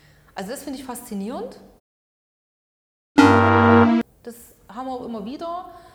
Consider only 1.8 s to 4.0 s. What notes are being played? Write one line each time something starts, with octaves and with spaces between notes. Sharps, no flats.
G2 A#3 C#4 D4 E4 A#4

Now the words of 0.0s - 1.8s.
Also das finde ich faszinierend.